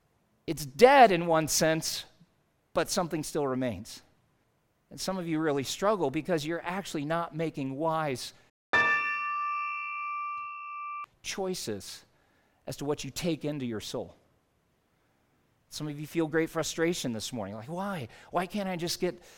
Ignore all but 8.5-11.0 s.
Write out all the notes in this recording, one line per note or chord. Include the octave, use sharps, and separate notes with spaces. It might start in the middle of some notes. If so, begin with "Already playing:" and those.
D6 A6 D7 E7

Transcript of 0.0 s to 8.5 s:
It's dead in one sense, but something still remains. And some of you really struggle because you're actually not making wise